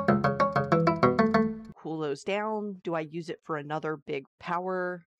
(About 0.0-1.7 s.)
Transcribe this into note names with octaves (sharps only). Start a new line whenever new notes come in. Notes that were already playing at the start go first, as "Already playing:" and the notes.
Already playing: C#4
C#2
C#3
C#4
C#3
E3
E4
B2
A3
A3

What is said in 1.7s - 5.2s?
cool those down? Do I use it for another big power?